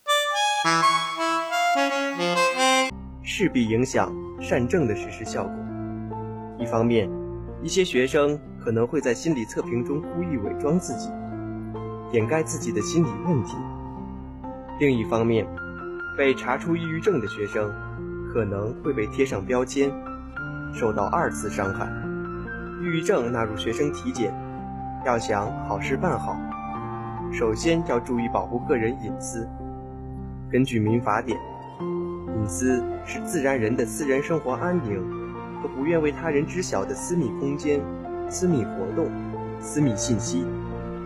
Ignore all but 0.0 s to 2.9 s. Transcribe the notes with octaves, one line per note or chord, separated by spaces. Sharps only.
D5
G#5
E3
C#6
E4
F5
C#4
C#4
F3
C5
C4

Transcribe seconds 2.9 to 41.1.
势必影响善政的实施效果。一方面，一些学生可能会在心理测评中故意伪装自己。掩盖自己的心理问题。另一方面，被查出抑郁症的学生可能会被贴上标签，受到二次伤害。抑郁症纳入学生体检，要想好事办好，首先要注意保护个人隐私。根据民法典，隐私是自然人的私人生活安宁和不愿为他人知晓的私密空间、私密活动、私密信息。